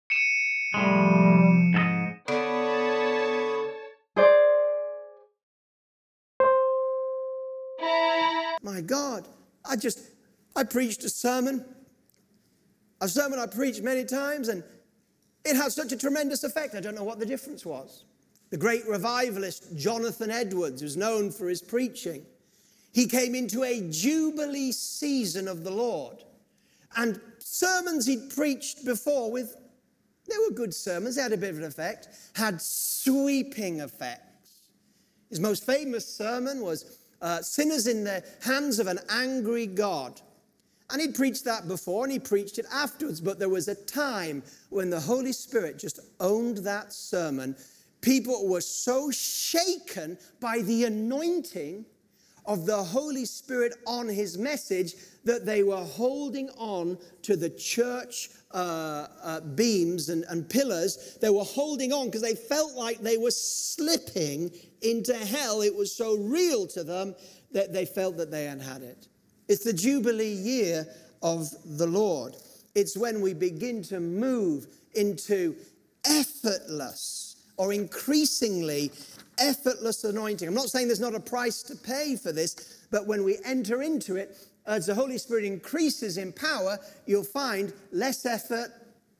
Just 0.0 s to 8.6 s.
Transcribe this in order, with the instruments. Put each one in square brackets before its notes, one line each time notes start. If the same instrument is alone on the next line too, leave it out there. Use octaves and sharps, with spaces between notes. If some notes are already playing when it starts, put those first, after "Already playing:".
[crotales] C#7 D#7 E7
[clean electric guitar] A2 G#3 [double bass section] C3 F3 [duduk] G3
[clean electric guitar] G#2 A4 D#5
[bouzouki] D3 [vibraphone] B3 [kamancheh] C#5 A5 [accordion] B5 C#6 D#6
[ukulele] G#4 C5 D5
[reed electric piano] C5
[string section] E4 A#5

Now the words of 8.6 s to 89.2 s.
my God, I just, I preached a sermon, a sermon I preached many times, and it had such a tremendous effect. I don't know what the difference was. The great revivalist Jonathan Edwards was known for his preaching. He came into a jubilee season of the Lord. And sermons he'd preached before with, they were good sermons, they had a bit of an effect, had sweeping effects. His most famous sermon was uh, Sinners in the Hands of an Angry God. And he'd preached that before and he preached it afterwards, but there was a time when the Holy Spirit just owned that sermon. People were so shaken by the anointing of the Holy Spirit on his message that they were holding on to the church uh, uh, beams and, and pillars. They were holding on because they felt like they were slipping into hell. It was so real to them that they felt that they had had it. It's the Jubilee year of the Lord. It's when we begin to move into effortless or increasingly effortless anointing. I'm not saying there's not a price to pay for this, but when we enter into it, as the Holy Spirit increases in power, you'll find less effort,